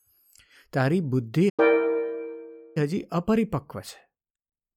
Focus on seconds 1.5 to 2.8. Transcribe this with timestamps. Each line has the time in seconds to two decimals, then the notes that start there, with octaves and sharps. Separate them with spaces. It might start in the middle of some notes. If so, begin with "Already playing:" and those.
1.59 E4 A#4 D5 G5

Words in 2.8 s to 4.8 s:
હજી અપરિપક્વ છે.